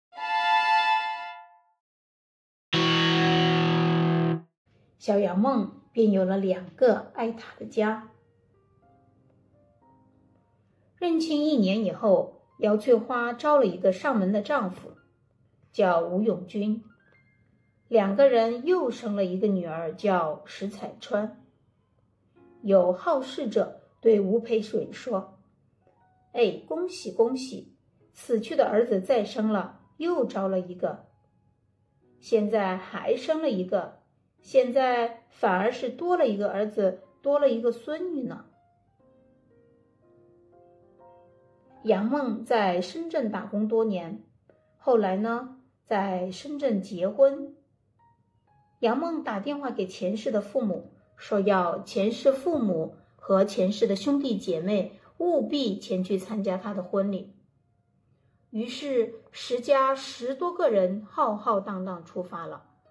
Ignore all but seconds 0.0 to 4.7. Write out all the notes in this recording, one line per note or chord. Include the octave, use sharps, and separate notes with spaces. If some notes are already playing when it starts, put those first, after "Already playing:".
F5 A5 B5
E3 F#4